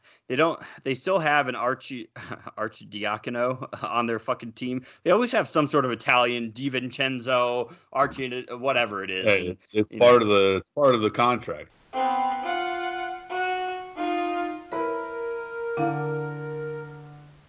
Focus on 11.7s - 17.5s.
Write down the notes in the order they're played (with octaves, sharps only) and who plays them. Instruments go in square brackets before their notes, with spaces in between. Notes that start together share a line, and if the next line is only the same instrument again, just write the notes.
[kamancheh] B3 C4
F4 F#5
F#4
D#4 F4
[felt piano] E4 B4 B5 [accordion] A#4 [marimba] C#5
[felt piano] D3 [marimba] E4 F5 F#5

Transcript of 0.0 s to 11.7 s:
they don't. They still have an Archie Arcidiacono on their fucking team. They always have some sort of Italian Divincenzo, Archie, whatever it is. Hey, it's, it's part of the it's part of the contract.